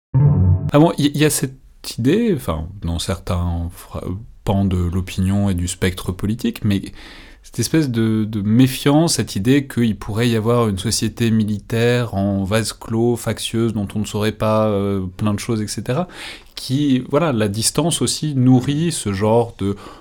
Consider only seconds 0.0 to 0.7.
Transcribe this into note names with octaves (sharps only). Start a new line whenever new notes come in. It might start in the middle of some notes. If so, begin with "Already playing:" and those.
C3
D3
F#2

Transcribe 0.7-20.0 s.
Il y, a cette idée, enfin, dans certains pans de l'opinion et du spectre politique, mais cette espèce de, méfiance, cette idée qu'il pourrait y avoir une société militaire en vase clos, factieuse, dont on ne saurait pas euh, plein de choses, etc. Qui, voilà, la distance aussi nourrit ce genre de